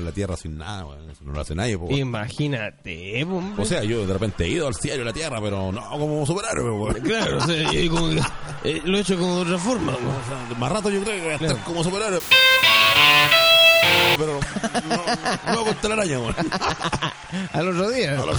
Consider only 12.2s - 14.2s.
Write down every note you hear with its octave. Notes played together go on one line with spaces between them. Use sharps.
C5
E4 C#5
D3
E5
D#3 F3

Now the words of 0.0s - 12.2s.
a la Tierra sin nada, weón. Eso no lo hace nadie, po. Imagínate, hombre. O sea, yo de repente he ido al cielo y a la Tierra, pero no como superhéroe, claro, o sea, yo como eh, lo he hecho como de otra forma. ¿no? Más rato yo creo que voy a estar Claro. como superhéroe,